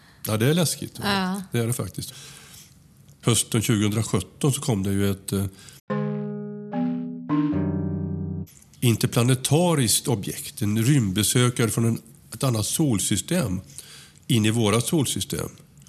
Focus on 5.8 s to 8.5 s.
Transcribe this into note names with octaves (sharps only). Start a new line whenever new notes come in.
D3 G#3 C5
F3 B3
D#3 D4 D#4
F#2 D#3 G3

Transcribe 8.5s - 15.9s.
interplanetariskt objekt, en rymdbesökare från en, ett annat solsystem in i vårat solsystem.